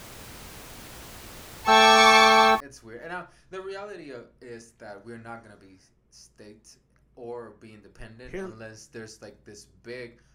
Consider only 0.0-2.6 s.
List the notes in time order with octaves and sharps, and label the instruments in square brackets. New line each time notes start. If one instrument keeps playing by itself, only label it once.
[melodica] A3 G5 E6 [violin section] A5 C#6 D6